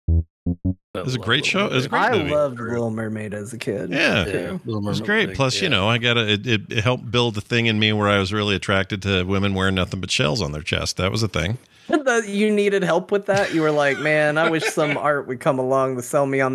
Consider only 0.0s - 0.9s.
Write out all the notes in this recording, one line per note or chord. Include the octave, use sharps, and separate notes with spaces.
E2
F2
F#2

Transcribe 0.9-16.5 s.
It was a great show. It was a great I movie. loved Little Mermaid as a kid. yeah, Yeah, Little It was great. thing, Plus, you know, I got to it, it, it helped build the thing in me where I was really attracted to women wearing nothing but shells on their chest. That was a thing. You needed help with that. You were like, man, I wish some art would come along to sell me on